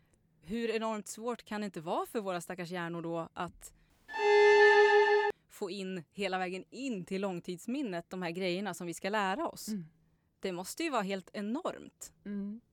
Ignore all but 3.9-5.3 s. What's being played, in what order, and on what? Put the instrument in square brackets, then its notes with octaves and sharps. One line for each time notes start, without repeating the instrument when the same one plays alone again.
[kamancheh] G#4 A5